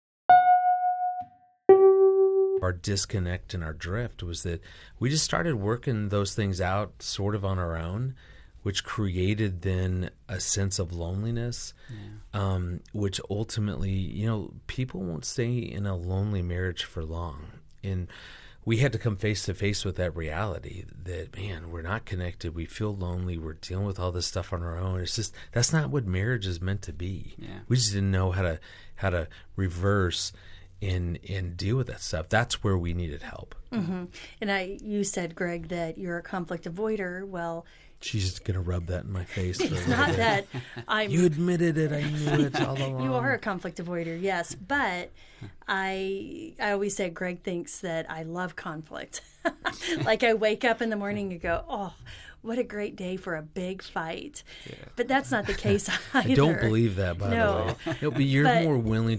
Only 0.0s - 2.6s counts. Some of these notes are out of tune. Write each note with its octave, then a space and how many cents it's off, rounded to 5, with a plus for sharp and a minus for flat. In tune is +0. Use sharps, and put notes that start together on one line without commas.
F#5 -35
G4 -30